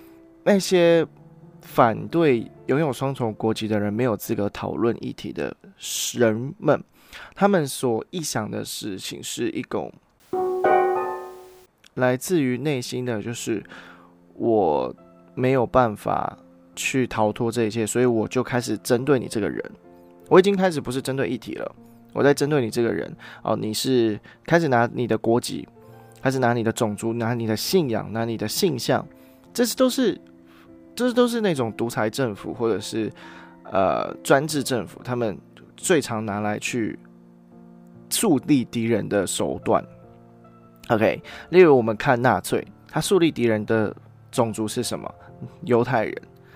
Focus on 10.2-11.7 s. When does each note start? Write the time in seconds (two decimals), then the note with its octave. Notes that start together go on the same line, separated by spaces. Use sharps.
10.33 F#4
10.64 F#4 A#4 C5 D#5 F#5 G5
10.95 C5 A5 D#6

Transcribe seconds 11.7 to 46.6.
来自于内心的，就是我没有办法去逃脱这一切，所以我就开始针对你这个人。我已经开始不是针对议题了，我在针对你这个人。哦，你是开始拿你的国籍，开始拿你的种族，拿你的信仰，拿你的性向，这是都是，这都是那种独裁政府或者是呃专制政府，他们最常拿来去。树立敌人的手段，OK。例如，我们看纳粹，他树立敌人的种族是什么？犹太人